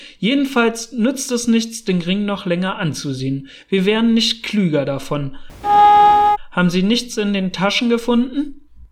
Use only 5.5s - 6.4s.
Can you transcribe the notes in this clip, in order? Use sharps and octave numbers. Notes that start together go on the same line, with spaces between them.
G#4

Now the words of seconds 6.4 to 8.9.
Haben Sie nichts in den Taschen gefunden?